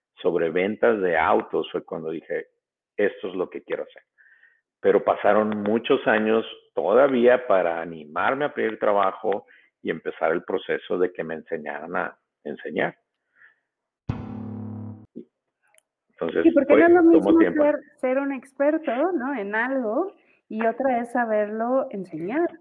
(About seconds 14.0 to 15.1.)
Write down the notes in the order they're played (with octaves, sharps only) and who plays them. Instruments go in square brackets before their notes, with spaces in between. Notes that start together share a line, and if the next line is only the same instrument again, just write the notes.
[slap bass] G#2 B3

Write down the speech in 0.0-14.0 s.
sobre ventas de autos fue cuando dije, esto es lo que quiero hacer. Pero pasaron muchos años todavía para animarme a pedir trabajo y empezar el proceso de que me enseñaran a enseñar.